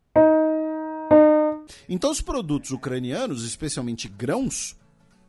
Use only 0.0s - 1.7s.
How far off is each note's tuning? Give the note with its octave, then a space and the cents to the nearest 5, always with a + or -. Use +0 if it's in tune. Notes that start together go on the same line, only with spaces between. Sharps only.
D#4 +15
D#4 -35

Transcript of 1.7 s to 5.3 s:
Então, os produtos ucranianos, especialmente grãos,